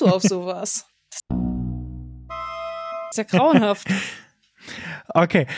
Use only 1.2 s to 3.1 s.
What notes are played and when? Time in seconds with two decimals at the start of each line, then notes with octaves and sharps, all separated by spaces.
1.31 B1
2.30 E5 C6 D#6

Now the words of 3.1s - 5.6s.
ist ja grauenhaft. Okay,